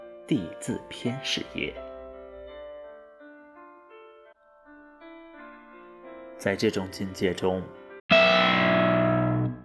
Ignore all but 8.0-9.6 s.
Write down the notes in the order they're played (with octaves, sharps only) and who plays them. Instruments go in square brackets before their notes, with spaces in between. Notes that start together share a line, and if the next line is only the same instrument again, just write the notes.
[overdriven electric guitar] B1 E5